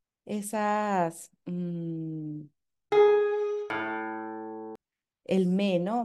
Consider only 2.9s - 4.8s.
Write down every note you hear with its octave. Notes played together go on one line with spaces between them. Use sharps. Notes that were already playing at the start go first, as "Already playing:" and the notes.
G#4
A2